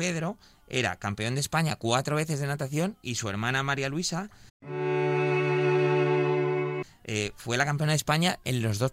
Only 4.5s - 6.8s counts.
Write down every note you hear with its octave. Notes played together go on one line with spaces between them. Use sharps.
D3 F#4